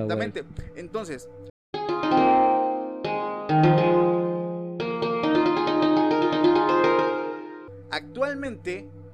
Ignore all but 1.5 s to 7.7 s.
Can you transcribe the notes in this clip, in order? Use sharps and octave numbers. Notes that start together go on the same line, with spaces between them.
G#4
F4
D#4
C4
A#3
G#3
D#3
F3
G#3
A#3
A#3
D#4
F4
F4
G#4
D#4
D#4
G#4
A#4
F4
D#4
F4
G#4
C5
A#4
A#4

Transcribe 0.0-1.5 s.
Exactamente. Entonces,